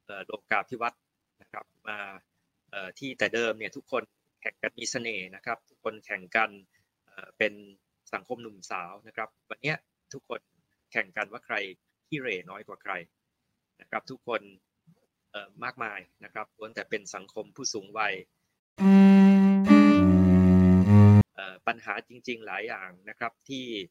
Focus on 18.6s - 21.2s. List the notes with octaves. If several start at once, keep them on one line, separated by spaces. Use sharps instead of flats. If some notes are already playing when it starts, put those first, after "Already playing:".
G3
G#3 D4
F#2
G#2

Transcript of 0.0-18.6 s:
โลกาภิวัตน์นะครับมาที่แต่เดิมเนี่ยทุกคนแข่งกันมีเสน่ห์นะครับ ทุกคนแข่งกันเป็นสังคมหนุ่มสาวนะครับ วันนี้ทุกคนแข่งกันว่าใครที่เร่น้อยกว่าใครนะครับ ทุกคนมากมายนะครับล้วนแต่เป็นสังคมผู้สูงวัย